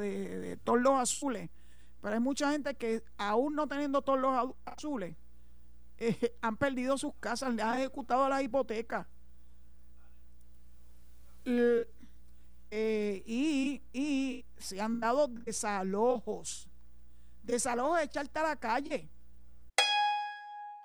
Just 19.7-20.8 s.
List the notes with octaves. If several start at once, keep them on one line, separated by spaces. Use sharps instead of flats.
G#5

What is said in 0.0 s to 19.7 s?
De, de torlos azules. Pero hay mucha gente que aún no teniendo torlos azules, eh, han perdido sus casas, le han ejecutado las hipotecas. Eh, y, y se han dado desalojos. Desalojos de echarte a la calle.